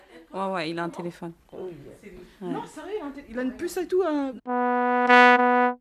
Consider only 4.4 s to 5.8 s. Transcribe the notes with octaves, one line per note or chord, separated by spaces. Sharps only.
B3
B3
B3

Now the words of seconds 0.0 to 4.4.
Ouais, ouais, il a un téléphone. Non, sérieux, il a une puce et tout, hein.